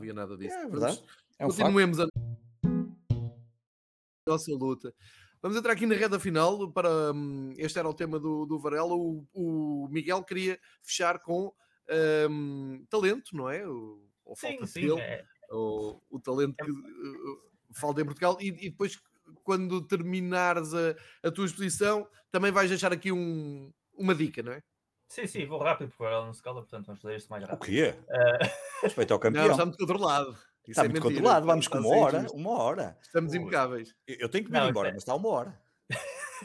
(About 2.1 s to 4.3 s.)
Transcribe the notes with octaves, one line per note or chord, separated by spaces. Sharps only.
A#2
F3 G#3 B3
A#2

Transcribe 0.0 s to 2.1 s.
havia nada disso. É verdade. É um continuemos facto.